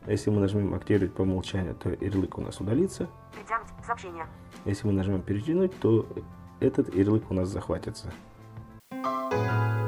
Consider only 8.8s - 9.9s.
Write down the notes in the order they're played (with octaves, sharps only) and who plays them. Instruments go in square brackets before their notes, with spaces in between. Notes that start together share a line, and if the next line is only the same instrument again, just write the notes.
[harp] C4
[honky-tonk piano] E5 C6 D6
[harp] F#2 A2 [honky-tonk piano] G#4 B4
[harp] A2 F6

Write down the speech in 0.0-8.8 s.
Если мы нажмем активировать по умолчанию, то ярлык у нас удалится. Перетянуть сообщение. Если мы нажмем перетянуть, то этот ярлык у нас захватится.